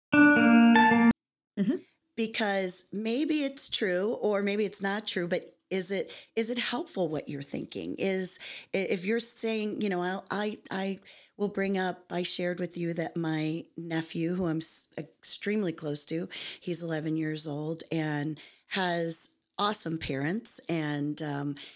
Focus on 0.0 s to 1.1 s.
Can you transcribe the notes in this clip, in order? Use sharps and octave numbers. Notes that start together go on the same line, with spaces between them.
D4
A#3
A5
A#3